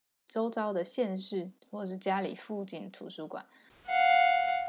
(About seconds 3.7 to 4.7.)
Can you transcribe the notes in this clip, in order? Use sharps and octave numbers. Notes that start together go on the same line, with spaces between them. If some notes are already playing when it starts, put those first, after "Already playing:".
F5 F#5